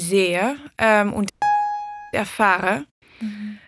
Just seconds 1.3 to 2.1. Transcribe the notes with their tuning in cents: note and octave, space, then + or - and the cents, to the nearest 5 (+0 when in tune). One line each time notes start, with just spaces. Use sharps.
G#5 -5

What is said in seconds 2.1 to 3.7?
erfahre. Mhm.